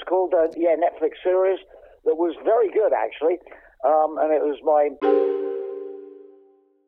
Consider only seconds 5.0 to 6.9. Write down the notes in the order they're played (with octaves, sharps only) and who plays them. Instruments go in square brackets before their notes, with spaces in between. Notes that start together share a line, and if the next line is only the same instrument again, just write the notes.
[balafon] D4 G4 G#4 A#4 C5 G5